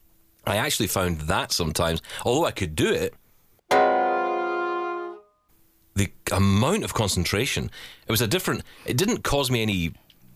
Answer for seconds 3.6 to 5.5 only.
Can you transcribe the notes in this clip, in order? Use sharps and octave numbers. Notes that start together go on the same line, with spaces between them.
F#3 G#3 C4 F4 B4 F#5